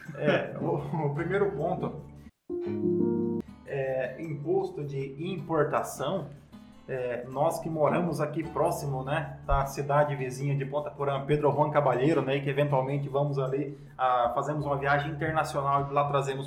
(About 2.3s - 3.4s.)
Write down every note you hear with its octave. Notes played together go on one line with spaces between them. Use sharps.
F4
G#2
F3
A#3
F4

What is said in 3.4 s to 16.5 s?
é imposto de importação é, nós que moramos aqui próximo, né, da cidade vizinha de Ponta Porã, Pedro Juan Cabalheiro, né, e que eventualmente vamos ali, a, fazemos uma viagem internacional e lá trazemos